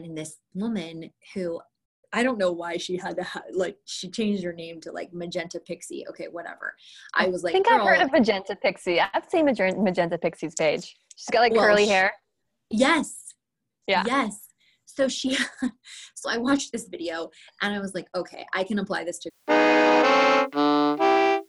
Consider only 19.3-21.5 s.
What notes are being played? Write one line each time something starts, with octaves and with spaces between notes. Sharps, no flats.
B3 D#4 G#4
C4 C#4 A4
D3
E4 G4